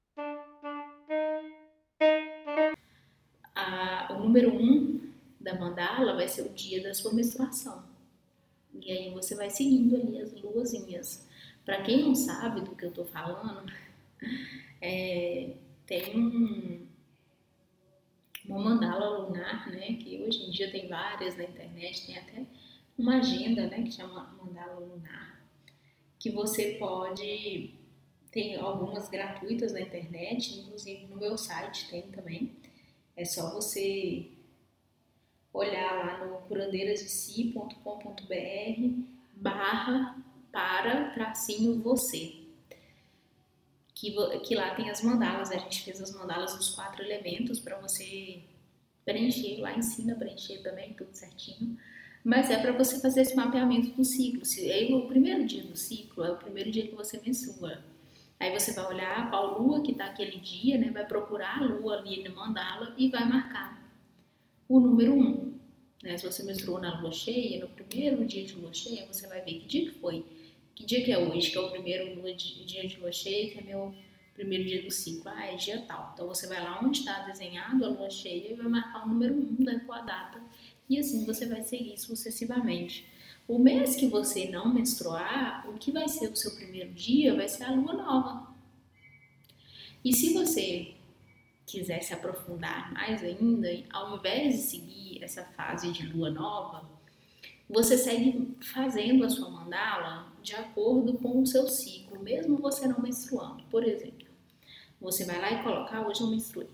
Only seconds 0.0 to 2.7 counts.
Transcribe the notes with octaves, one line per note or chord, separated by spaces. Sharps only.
D4
D4
D#4
D#4
D4
D#4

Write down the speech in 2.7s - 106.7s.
a, o número um da mandala vai ser o dia da sua menstruação. E aí você vai seguindo ali as luazinhas. Para quem não sabe do que eu tô falando, é, tem um, uma mandala lunar, né? Que hoje em dia tem várias na internet, tem até uma agenda, né? Que chama mandala lunar, que você pode tem algumas gratuitas na internet, inclusive no meu site tem também. É só você olhar lá no curandeirasdesi.com.br barra para tracinho você. Que, que lá tem as mandalas, a gente fez as mandalas dos quatro elementos para você preencher, lá ensina a preencher também, tudo certinho. Mas é para você fazer esse mapeamento do ciclo. Se, aí, o primeiro dia do ciclo é o primeiro dia que você menstrua. Aí você vai olhar qual lua que está aquele dia, né? Vai procurar a lua ali no mandala e vai marcar o número 1. Um, né? Se você menstruou na lua cheia, no primeiro dia de lua cheia, você vai ver que dia que foi. Que dia que é hoje, que é o primeiro dia de lua cheia, que é meu primeiro dia do ciclo. Ah, é dia tal. Então você vai lá onde está desenhado a lua cheia e vai marcar o número 1 um da tua data e assim você vai seguir sucessivamente. O mês que você não menstruar, o que vai ser o seu primeiro dia vai ser a lua nova. E se você quiser se aprofundar mais ainda, ao invés de seguir essa fase de lua nova, você segue fazendo a sua mandala de acordo com o seu ciclo, mesmo você não menstruando. Por exemplo, você vai lá e coloca, ah, hoje eu menstruei.